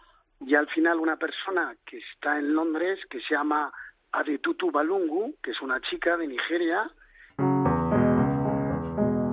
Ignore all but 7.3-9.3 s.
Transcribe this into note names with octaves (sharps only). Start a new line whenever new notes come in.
C#3 F#3
E2
B2 G#3
C#2
C#3 G#3
E2
B2 G#3